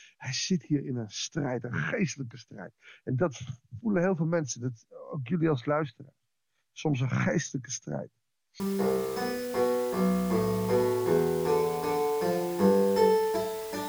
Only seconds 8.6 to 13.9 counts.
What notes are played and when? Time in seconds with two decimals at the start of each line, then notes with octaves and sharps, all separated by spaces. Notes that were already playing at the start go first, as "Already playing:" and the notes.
Already playing: G3
8.79 C2
9.16 B3
9.54 B2
9.93 B1
10.30 A2
10.69 B2
11.06 E2
11.45 D3
11.83 D3
12.21 F3
12.59 G2
12.96 A4
13.34 E4
13.73 D4